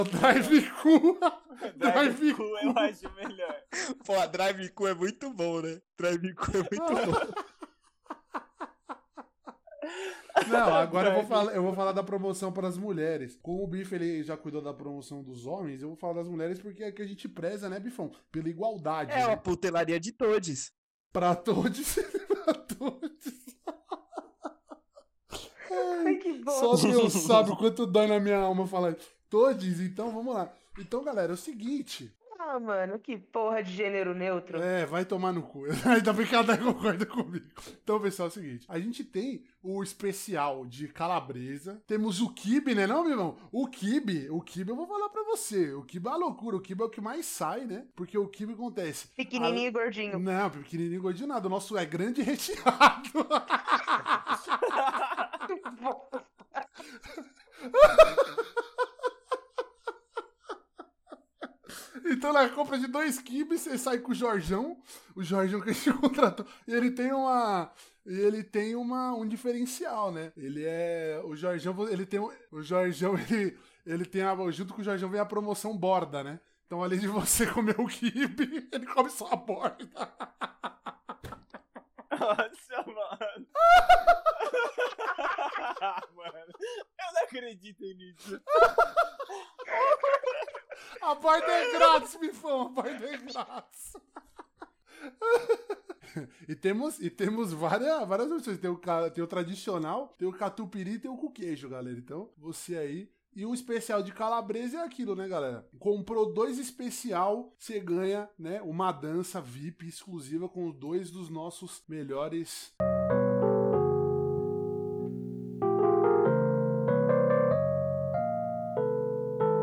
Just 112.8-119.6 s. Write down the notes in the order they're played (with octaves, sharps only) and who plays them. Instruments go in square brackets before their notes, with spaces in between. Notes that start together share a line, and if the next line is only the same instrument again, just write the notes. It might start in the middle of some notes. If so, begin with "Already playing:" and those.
Already playing: [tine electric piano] E2 B2 F#3 C#5 D#5
B2 G3 B3 B4 C#5
G4 A4
F2 C#3 E3 A3 F#4 G#4
G#2 D#3 F#3 B3
B2 F#3 B3
A#2 F3 A3 F4 G4
G#4
F4 G4
G#4 A#4
C#3 E3 A3 A#4 C5
C3 E3 G3 A#3 B4 C#5
C5 D5
C5 D5
F#2 C#3 F#3 C#5 D#5
A#2 F3 A#3 D#5 F5
C3 D#3 G#3 B3 A4 B4
D#3 G#3 A4 B4